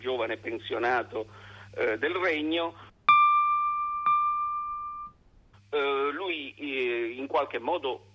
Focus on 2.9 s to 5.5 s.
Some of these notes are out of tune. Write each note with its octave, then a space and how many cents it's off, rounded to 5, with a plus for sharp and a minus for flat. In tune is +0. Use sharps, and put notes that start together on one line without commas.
D6 +15
D6 +20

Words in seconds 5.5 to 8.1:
eh, lui eh, in qualche modo